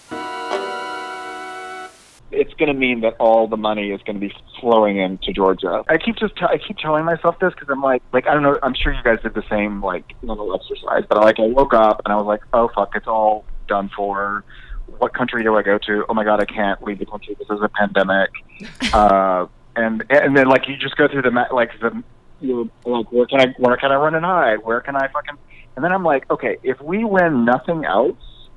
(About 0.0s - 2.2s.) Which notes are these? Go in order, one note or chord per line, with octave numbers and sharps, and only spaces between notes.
A#3 D#4 F4 F#4 E5 F#5 B5 F6
F3 G3 B3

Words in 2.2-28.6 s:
It's going to mean that all the money is going to be flowing into Georgia. I keep just t- I keep telling myself this because I'm like like I don't know. I'm sure you guys did the same like little exercise, but like I woke up and I was like, oh fuck, it's all done for. What country do I go to? Oh my god, I can't leave the country. This is a pandemic. uh, and and then like you just go through the like the you know, like where can I where can I run and hide? Where can I fucking and then I'm like, okay, if we win nothing else